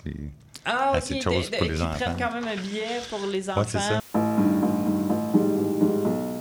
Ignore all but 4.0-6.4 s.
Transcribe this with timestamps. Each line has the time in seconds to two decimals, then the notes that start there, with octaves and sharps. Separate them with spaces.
4.14 A1
4.38 G2 D#3
4.63 A1
4.85 G2 D#3
5.10 A1
5.33 G#2 D#3 G3
5.57 A1
5.81 G#2 D#3 G3
6.05 B1